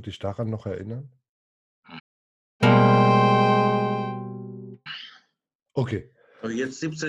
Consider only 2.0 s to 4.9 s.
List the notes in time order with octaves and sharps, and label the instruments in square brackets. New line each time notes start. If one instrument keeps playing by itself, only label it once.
[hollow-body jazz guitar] B2 G3 A#3 [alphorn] G#3 [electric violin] C5 G5